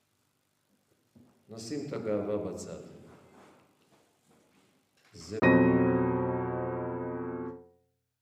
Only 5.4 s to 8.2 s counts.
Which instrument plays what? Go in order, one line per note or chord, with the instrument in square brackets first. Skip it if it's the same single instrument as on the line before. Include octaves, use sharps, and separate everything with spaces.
[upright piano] F2 B2 F#3 C4 A#6 D#7